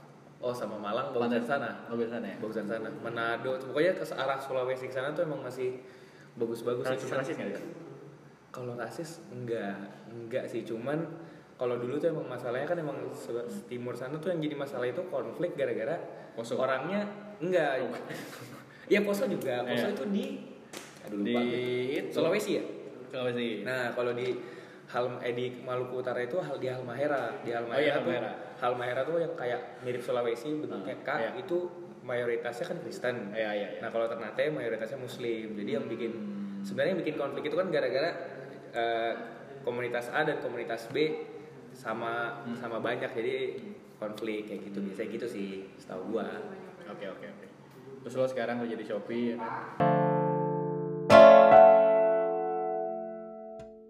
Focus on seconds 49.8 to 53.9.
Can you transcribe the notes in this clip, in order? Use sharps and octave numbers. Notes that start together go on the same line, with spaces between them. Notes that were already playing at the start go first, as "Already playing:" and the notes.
Already playing: D3 F3 A3 D4
A3 C#4 F4 A4 D5 E5
E5 F#5